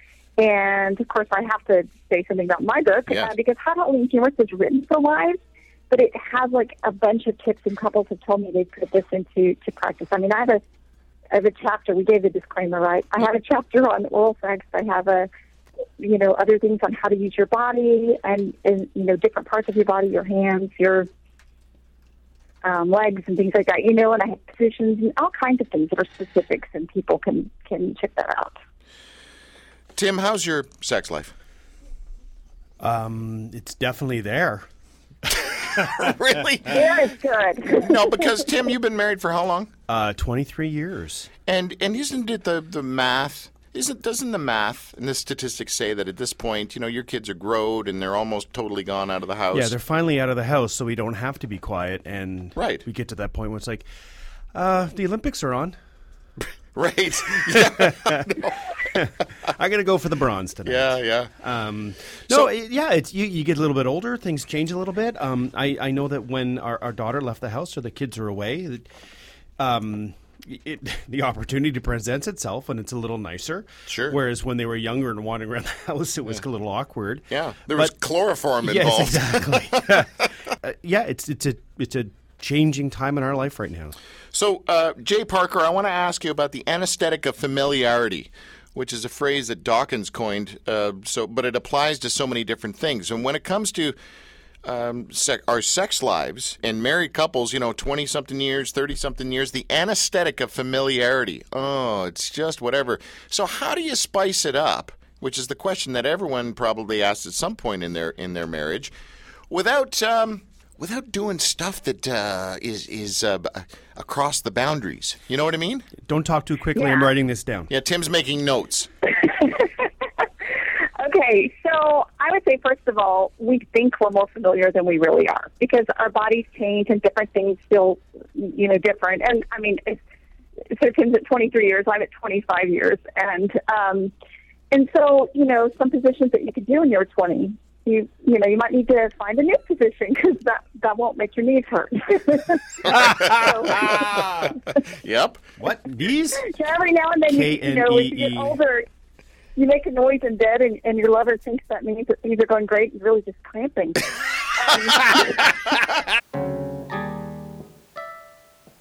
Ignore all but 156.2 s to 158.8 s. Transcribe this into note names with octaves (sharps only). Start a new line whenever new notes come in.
D2 C#3 F#3 C4
D#2 G3 G#4 D5 A5 A#5
D5 E5